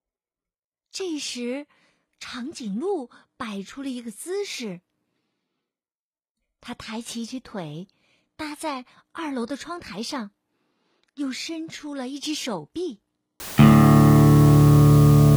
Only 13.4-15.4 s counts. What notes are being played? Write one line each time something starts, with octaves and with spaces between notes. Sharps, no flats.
D2 A2